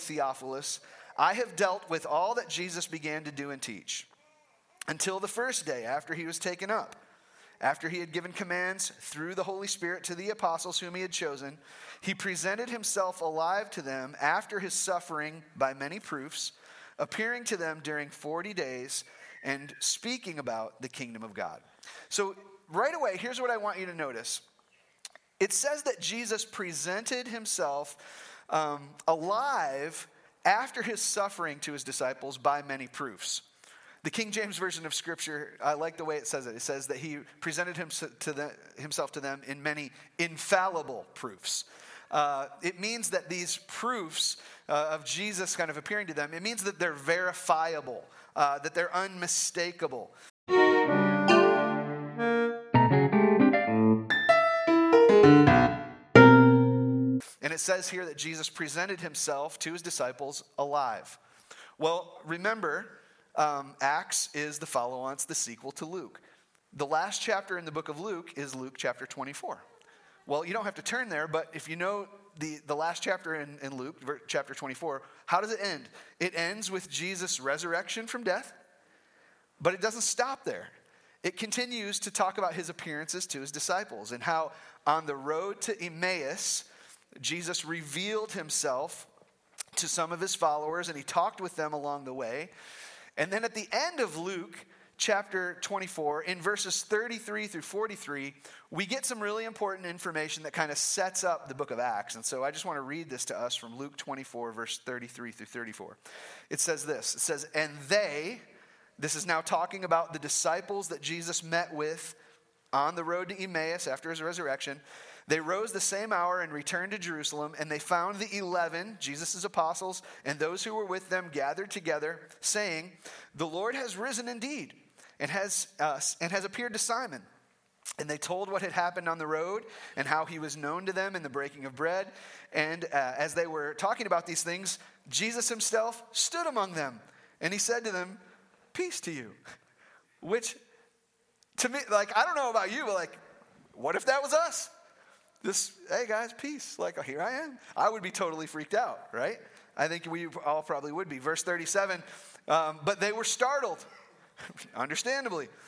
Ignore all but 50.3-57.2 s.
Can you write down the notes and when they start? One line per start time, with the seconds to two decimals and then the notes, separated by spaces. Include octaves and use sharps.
50.51 D#4 F#4 A#4
50.87 C#3 G3 D4
51.28 D3 A3 F4 G4
52.15 A#3
52.74 B2 A3 A#5
52.91 C#3 F#3 G#4
53.12 G#3 A3 G4
53.40 C4 D4 G4
53.53 D5 F5
53.67 A2
54.10 A6
54.29 E5
54.67 E4
54.93 A#4
55.09 G#3
55.23 D3
55.47 B1
56.15 B2 C4 A#4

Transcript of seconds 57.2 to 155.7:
And it says here that Jesus presented himself to his disciples alive. Well, remember, um, Acts is the follow on, the sequel to Luke. The last chapter in the book of Luke is Luke chapter 24. Well, you don't have to turn there, but if you know the, the last chapter in, in Luke, chapter 24, how does it end? It ends with Jesus' resurrection from death but it doesn't stop there. It continues to talk about his appearances to his disciples and how on the road to Emmaus, Jesus revealed himself to some of his followers and he talked with them along the way. And then at the end of Luke chapter 24, in verses 33 through 43, we get some really important information that kind of sets up the book of Acts. And so I just want to read this to us from Luke 24, verse 33 through 34. It says this It says, And they, this is now talking about the disciples that Jesus met with on the road to Emmaus after his resurrection. They rose the same hour and returned to Jerusalem, and they found the eleven, Jesus' apostles, and those who were with them gathered together, saying, The Lord has risen indeed, and has, uh, and has appeared to Simon. And they told what had happened on the road and how he was known to them in the breaking of bread. And uh, as they were talking about these things, Jesus himself stood among them, and he said to them, peace to you. Which, to me, like, I don't know about you, but like, what if that was us? This, hey guys, peace. Like, here I am. I would be totally freaked out, right? I think we all probably would be. Verse 37 um, but they were startled, understandably,